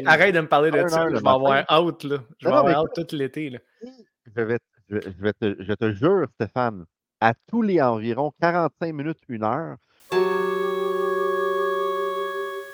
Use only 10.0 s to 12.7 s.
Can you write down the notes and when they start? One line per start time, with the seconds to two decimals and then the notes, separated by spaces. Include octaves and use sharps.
10.12 F#3 G4 C#5 A5